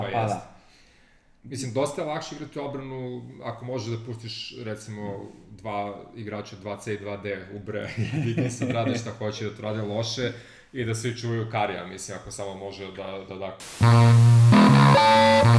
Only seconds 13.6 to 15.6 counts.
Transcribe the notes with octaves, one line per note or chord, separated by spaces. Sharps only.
A#2
G#3 B3
C#2
C#5 A5
A#2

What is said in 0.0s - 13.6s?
pa, pa da. Mislim, dosta je lakše igrati obranu ako možeš da pustiš, recimo, dva igrača 2C i 2D u bre i ti sad rade šta hoće da to rade loše i da svi čuvaju Karija, mislim, ako samo može da, da da